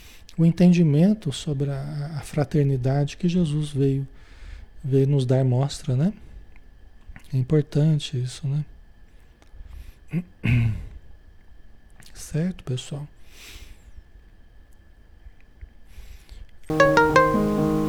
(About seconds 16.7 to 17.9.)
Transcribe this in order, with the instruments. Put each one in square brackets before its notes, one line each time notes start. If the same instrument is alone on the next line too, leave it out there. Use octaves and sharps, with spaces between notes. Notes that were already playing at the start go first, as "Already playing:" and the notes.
Already playing: [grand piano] D#3
[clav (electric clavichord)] C#5
[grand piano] D#3
[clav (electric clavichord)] A#4
[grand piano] D#3
[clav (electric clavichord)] C5
[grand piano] G#3
D#3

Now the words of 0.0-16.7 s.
o entendimento sobre a, a, fraternidade que Jesus veio, veio nos dar mostra, né? É importante isso, né? Certo, pessoal?